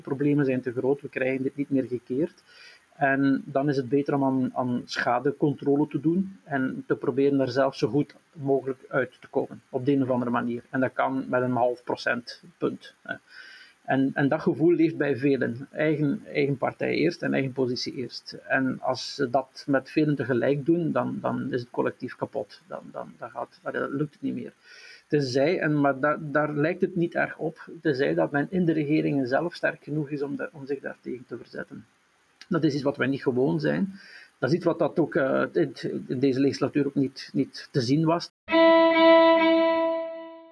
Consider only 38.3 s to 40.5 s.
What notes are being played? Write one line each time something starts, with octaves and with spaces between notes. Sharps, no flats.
E4
E4
E4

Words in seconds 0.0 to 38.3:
problemen zijn te groot, we krijgen dit niet meer gekeerd. En dan is het beter om aan, aan schadecontrole te doen en te proberen daar zelf zo goed mogelijk uit te komen, op de een of andere manier. En dat kan met een half procentpunt. En, en dat gevoel leeft bij velen. Eigen, eigen partij eerst en eigen positie eerst. En als ze dat met velen tegelijk doen, dan, dan is het collectief kapot. Dan, dan, gaat, dan lukt het niet meer. Tenzij, en, maar da, daar lijkt het niet erg op, tenzij dat men in de regeringen zelf sterk genoeg is om, de, om zich daartegen te verzetten. Dat is iets wat wij niet gewoon zijn. Dat is iets wat dat ook uh, in deze legislatuur ook niet, niet te zien was.